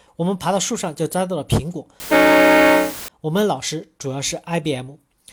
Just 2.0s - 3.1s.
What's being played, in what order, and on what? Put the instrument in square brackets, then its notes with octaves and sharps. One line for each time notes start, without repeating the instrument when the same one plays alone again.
[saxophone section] F#3 A3 C#4 D#4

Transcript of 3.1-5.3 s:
我们老师主要是 IBM。”